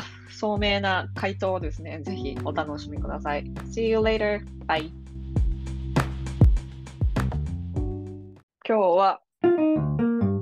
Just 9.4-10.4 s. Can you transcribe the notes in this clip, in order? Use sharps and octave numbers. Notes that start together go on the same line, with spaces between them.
F4
D#4
D2
A#3
G2